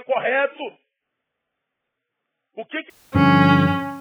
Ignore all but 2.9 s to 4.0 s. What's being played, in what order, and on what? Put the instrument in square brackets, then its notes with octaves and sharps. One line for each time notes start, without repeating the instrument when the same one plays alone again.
[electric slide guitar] G2 D3 F3 [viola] C#4